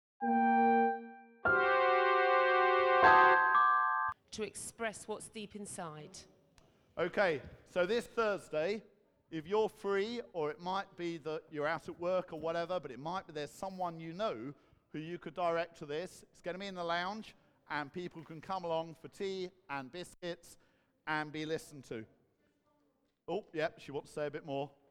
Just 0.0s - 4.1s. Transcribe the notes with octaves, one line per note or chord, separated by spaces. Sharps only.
A#3 G5
F#4 G4 C5 F6
F#5 A5 C6 D#6 G6 G#6
D6